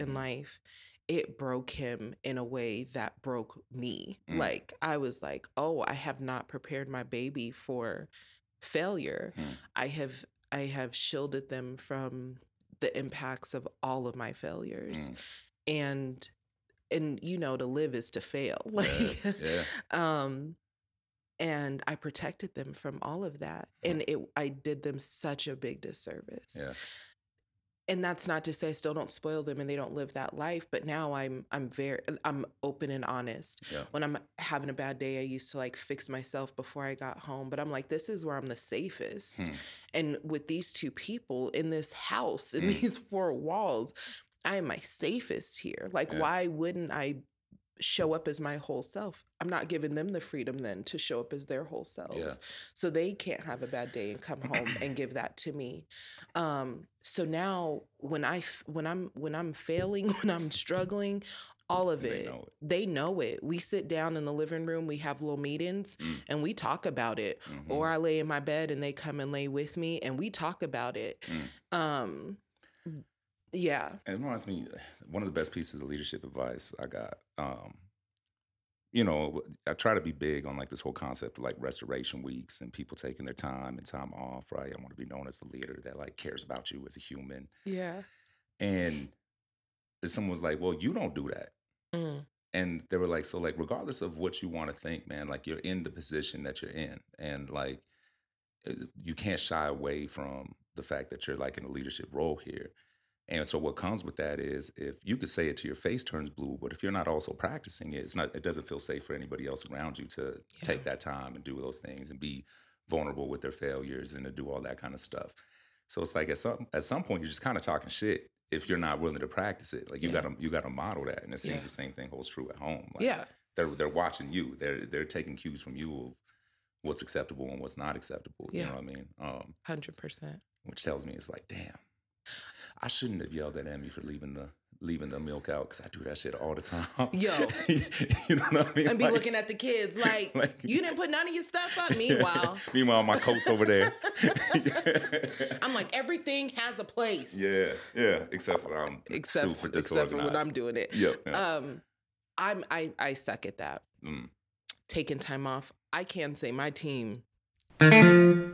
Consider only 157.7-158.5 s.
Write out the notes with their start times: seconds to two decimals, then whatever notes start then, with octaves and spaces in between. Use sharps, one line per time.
157.81 D#3
157.92 A3
158.02 F3